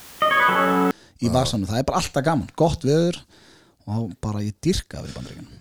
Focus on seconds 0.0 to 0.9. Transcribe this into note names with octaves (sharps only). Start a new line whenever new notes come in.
D#5
C#5
B4
F#3 C#4 A4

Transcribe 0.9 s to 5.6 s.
í vasanum, það er bara alltaf gaman. Gott viður og bara ég vera í bandaríkjunum.